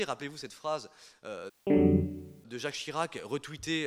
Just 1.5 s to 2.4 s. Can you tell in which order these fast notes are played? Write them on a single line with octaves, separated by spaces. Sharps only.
G3 D3 F#3 F2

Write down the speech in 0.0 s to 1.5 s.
Rappelez-vous cette phrase euh,